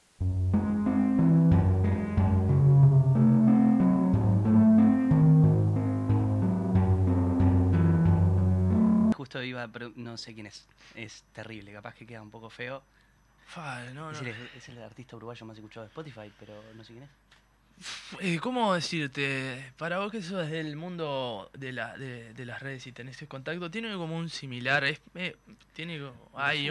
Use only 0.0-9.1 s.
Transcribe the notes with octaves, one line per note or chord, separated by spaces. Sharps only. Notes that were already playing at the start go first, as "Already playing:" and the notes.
F#2
G#3
C4
E3
F#2
G#3
F#2
C#3
C3
A3
C4
F#3
G#2
A3
C4
D#3
G#2
C4
G#2
F#3
F#2
C4
F#2
E3
F#2
F#3
A3